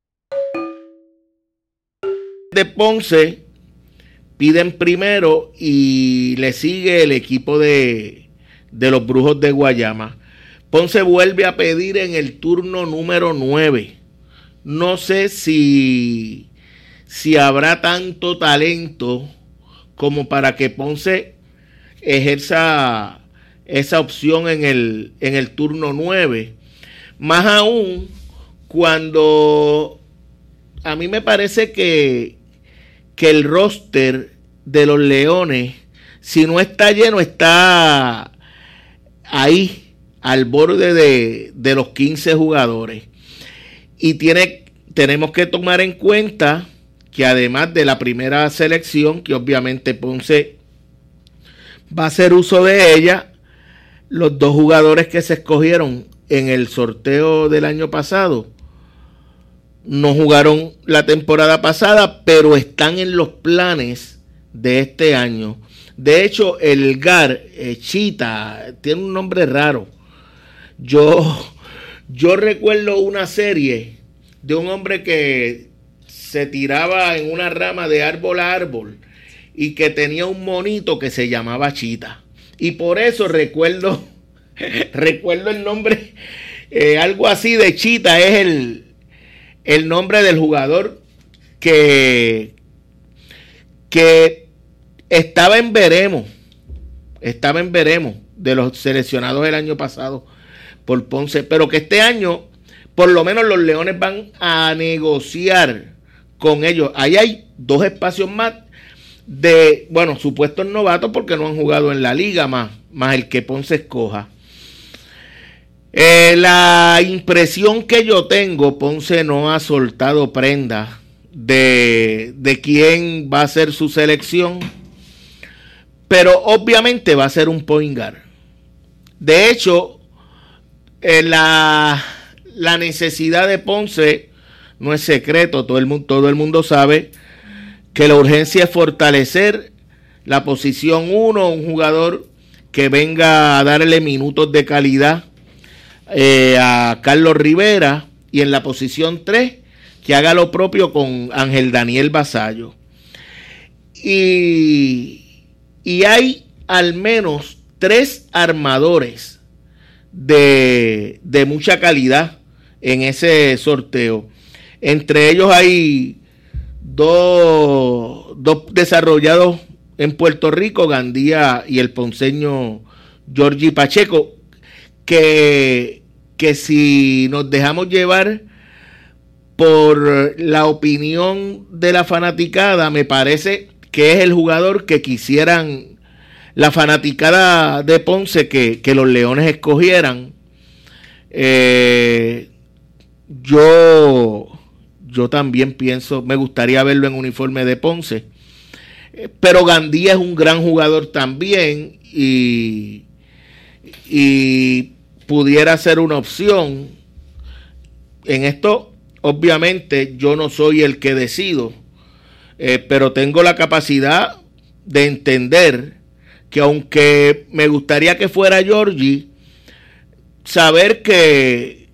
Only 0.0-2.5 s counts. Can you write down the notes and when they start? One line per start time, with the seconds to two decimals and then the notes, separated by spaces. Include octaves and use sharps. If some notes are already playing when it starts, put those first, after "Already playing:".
0.32 C#5
0.55 E4
2.03 G4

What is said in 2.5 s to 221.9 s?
de Ponce piden primero y le sigue el equipo de, de los Brujos de Guayama. Ponce vuelve a pedir en el turno número 9. No sé si si habrá tanto talento como para que Ponce ejerza esa opción en el, en el turno 9. Más aún cuando a mí me parece que, que el roster de los Leones, si no está lleno, está ahí, al borde de, de los 15 jugadores. Y tiene, tenemos que tomar en cuenta que además de la primera selección, que obviamente Ponce va a hacer uso de ella, los dos jugadores que se escogieron en el sorteo del año pasado no jugaron la temporada pasada, pero están en los planes de este año. De hecho, el GAR, eh, Chita, tiene un nombre raro. Yo, yo recuerdo una serie de un hombre que se tiraba en una rama de árbol a árbol y que tenía un monito que se llamaba Chita. Y por eso recuerdo, recuerdo el nombre, eh, algo así de Chita es el, el nombre del jugador que, que estaba en veremos, estaba en veremos de los seleccionados el año pasado por Ponce, pero que este año por lo menos los Leones van a negociar con ellos. Ahí hay dos espacios más de, bueno, supuestos novatos porque no han jugado en la liga más, más el que Ponce escoja. Eh, la impresión que yo tengo, Ponce no ha soltado prenda de, de quién va a ser su selección, pero obviamente va a ser un poingar. De hecho, eh, la, la necesidad de Ponce no es secreto, todo el, mundo, todo el mundo sabe que la urgencia es fortalecer la posición 1, un jugador que venga a darle minutos de calidad eh, a Carlos Rivera y en la posición 3 que haga lo propio con Ángel Daniel Basallo. Y, y hay al menos tres armadores de, de mucha calidad en ese sorteo. Entre ellos hay dos, desarrollados en Puerto Rico, Gandía y el ponceño Giorgi Pacheco, que, que si nos dejamos llevar por la opinión de la fanaticada, me parece que es el jugador que quisieran la fanaticada de Ponce que, que los Leones escogieran. Eh, yo yo también pienso, me gustaría verlo en uniforme de Ponce. Eh, pero Gandía es un gran jugador también y, y pudiera ser una opción. En esto, obviamente, yo no soy el que decido, eh, pero tengo la capacidad de entender que aunque me gustaría que fuera Georgie, saber que,